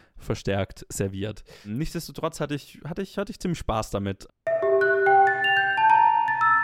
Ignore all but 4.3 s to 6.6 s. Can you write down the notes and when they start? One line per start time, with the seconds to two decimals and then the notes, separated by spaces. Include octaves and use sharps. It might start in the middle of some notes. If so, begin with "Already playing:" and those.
4.47 E5
4.62 G4
4.81 F#6
5.06 G5
5.27 A6
5.44 F7
5.57 G6
5.77 A5
5.90 A#5
6.28 A6
6.41 E6